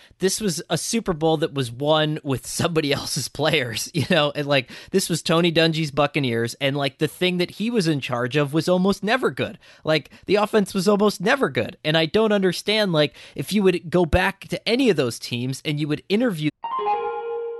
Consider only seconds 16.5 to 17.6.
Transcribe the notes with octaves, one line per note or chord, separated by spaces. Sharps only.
A#5
C6
G#4
G#5
A#4